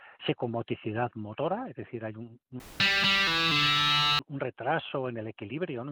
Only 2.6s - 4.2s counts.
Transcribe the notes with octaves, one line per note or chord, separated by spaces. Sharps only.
G3
G3
E3
D3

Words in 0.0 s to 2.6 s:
psicomotricidad motora, es decir, hay un,